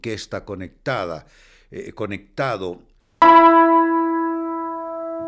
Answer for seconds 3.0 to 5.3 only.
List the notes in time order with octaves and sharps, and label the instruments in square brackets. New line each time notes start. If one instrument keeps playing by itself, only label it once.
[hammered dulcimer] E4 [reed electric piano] B5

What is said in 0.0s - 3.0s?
qué está conectada, eh, conectado.